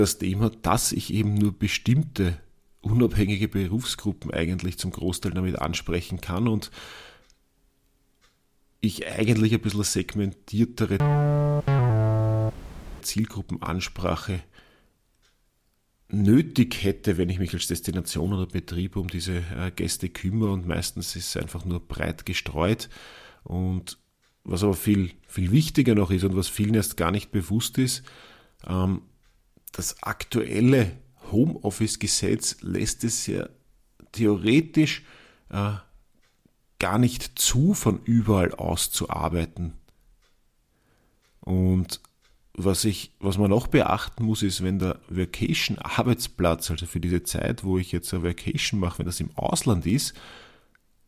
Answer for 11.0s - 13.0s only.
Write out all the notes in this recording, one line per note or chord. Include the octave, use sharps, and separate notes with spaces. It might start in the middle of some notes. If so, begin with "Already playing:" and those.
Already playing: D3
C#3
B2
A2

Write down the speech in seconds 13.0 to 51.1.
Zielgruppenansprache nötig hätte, wenn ich mich als Destination oder Betrieb um diese äh, Gäste kümmere und meistens ist es einfach nur breit gestreut. Und was aber viel, viel wichtiger noch ist und was vielen erst gar nicht bewusst ist, ähm, das aktuelle Homeoffice-Gesetz lässt es ja theoretisch äh, gar nicht zu, von überall aus zu arbeiten. Und was ich, was man noch beachten muss, ist, wenn der Vacation-Arbeitsplatz, also für diese Zeit, wo ich jetzt eine Vacation mache, wenn das im Ausland ist,